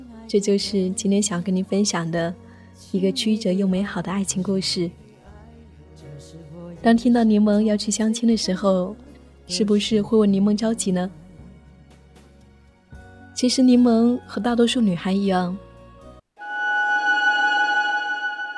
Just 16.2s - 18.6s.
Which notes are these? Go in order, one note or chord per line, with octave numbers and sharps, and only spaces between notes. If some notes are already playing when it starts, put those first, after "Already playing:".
G#5 F#6